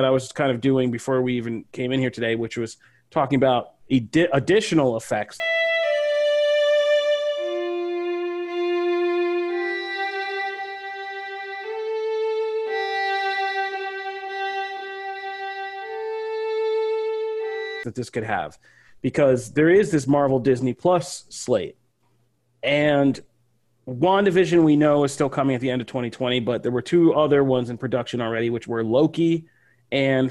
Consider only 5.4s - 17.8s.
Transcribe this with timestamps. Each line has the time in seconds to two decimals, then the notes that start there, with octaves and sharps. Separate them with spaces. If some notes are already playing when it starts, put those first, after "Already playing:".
Already playing: E5
5.83 D5
7.41 F4
8.47 F4
9.52 G4
10.58 G4
11.64 A4
12.69 G4
13.74 G4
14.26 G4
14.79 G4
15.85 A4
17.43 G4